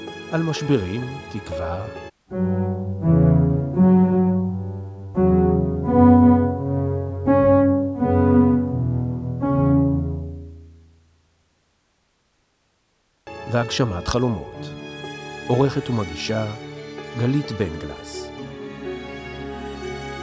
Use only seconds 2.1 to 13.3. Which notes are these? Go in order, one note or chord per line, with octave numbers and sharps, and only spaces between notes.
G2 F#3
E2 C#3 E3
G2 F#3
G2
E2 C#3 F#3
F#2 C#3 B3
F#2 C#3
G2 C#4
F#2 C#3 B3
E2 B2
E2 C#3 C#4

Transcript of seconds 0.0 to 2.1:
על משברים, תקווה